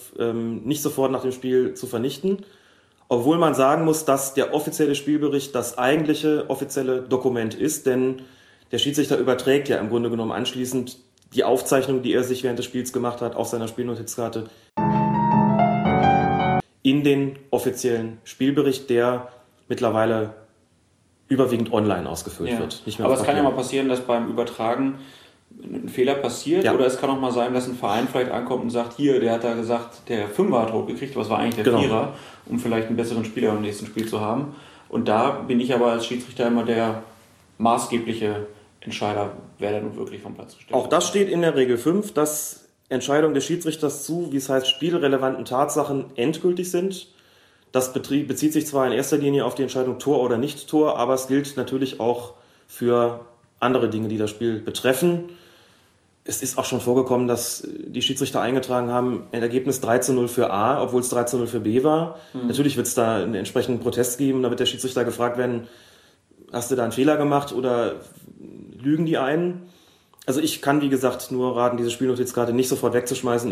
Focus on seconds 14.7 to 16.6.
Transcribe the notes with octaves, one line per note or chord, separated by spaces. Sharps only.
C#2 C3 E3 G#3 A5
A5
A#5
C#2 C3 E3 G#3 A5
E5
F5
F#1 F2 C#3 F#3 A3 F#5
G5
G5
C#3 F#3 A3 F#5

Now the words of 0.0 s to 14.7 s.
ähm, nicht sofort nach dem Spiel zu vernichten. Obwohl man sagen muss, dass der offizielle Spielbericht das eigentliche offizielle Dokument ist, denn der Schiedsrichter überträgt ja im Grunde genommen anschließend die Aufzeichnung, die er sich während des Spiels gemacht hat, auf seiner Spielnotizkarte